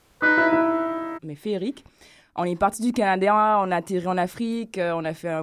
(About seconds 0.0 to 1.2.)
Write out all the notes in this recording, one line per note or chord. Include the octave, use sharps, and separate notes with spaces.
D#4 B4
E4
E4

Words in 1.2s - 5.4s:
mais féerique. On est parti du Canada, on a atterri en Afrique, euh, on a fait un